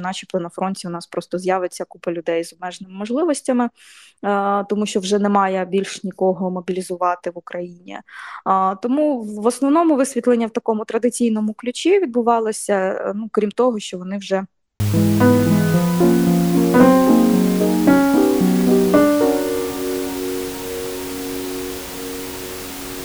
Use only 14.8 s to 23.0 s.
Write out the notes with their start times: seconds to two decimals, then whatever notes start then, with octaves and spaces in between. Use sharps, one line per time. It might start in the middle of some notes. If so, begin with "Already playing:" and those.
Already playing: G#2
14.94 E3 G#3
15.20 G#2 B3
15.47 E3 G#3
15.74 F3
16.00 A#3 C#4 F4
16.27 F3
16.53 A#3 C#4 F4
16.74 B3
16.80 F#3 C4
17.07 A#3 D#4 G#4
17.33 F#3
17.61 A#3 D#4 G#4
17.87 F#3 C#4
18.14 B3 D#4 G4
18.41 F#3
18.67 B3 D#4 G4
18.94 G#3 D4
19.21 C#4 F#4 A#4